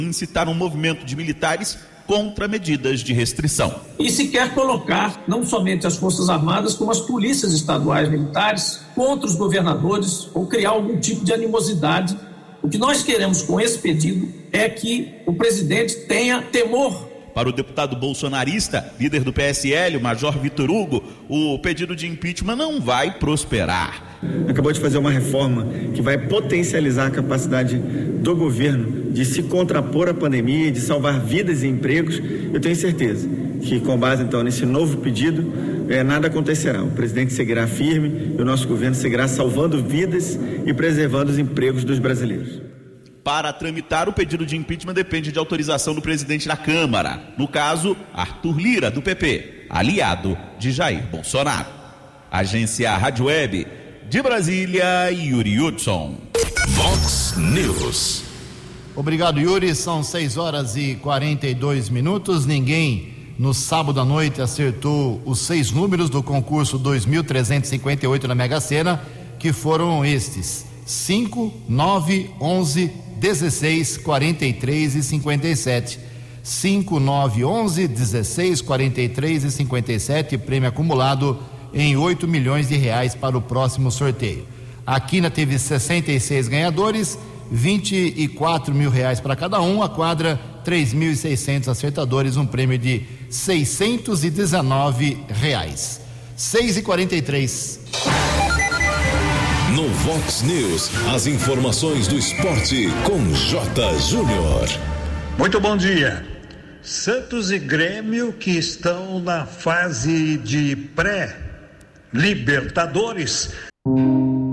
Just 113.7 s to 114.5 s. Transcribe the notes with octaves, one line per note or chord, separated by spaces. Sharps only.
C3
D#4